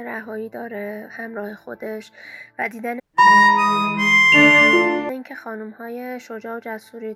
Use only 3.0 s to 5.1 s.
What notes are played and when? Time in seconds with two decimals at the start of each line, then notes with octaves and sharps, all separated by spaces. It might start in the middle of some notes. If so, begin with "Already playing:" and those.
3.18 E3 G#3 A#5 B5
3.58 D#6
3.99 C6
4.32 D3 A3 D4 F7
4.73 D4 F4